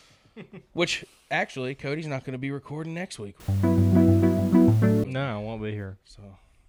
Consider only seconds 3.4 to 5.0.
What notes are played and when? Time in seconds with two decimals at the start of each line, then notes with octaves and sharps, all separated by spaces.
3.48 G2
3.63 F#3 B3 E4
3.78 G2
3.92 F#3 B3 E4
4.08 G2
4.22 F#3 B3 E4
4.38 G2
4.52 F#3 B3 E4
4.68 A2
4.82 F#3 A3 D4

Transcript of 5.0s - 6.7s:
No, I won't be here. So,